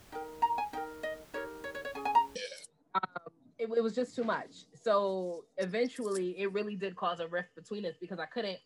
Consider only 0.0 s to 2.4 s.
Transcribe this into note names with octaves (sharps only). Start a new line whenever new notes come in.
D#4 A#4 G5
A#5
G#5
D#4 A#4 G5
D#5
D#4 G4 A#4 C#5
C#5
C#5
C#5
C#4 G#4 G#5
G#5
A#5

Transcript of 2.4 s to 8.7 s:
Yeah. Um, it, it was just too much. So eventually, it really did cause a rift between us because I couldn't.